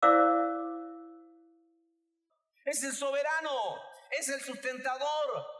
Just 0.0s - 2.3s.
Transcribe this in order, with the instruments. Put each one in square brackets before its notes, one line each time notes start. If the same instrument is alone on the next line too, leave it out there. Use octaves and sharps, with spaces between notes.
[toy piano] E4 C5 D5 F5 D6 E6